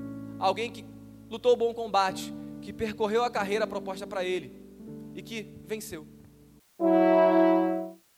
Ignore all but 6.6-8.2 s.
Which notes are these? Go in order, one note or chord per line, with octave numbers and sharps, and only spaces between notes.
F#3 E4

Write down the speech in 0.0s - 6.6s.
alguém que lutou o bom combate, que percorreu a carreira proposta para ele e que venceu.